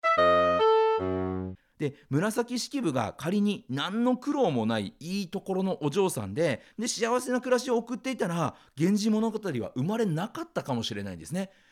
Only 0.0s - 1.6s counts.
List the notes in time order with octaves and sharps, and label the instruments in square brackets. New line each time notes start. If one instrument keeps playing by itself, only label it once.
[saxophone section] E5
F2 D#5
A4
F#2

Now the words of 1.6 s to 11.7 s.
で、紫式部が仮に何の苦労もないいいところのお嬢さんで、で、幸せな暮らしを送っていたら、源氏物語は生まれなかったかもしれないんですね。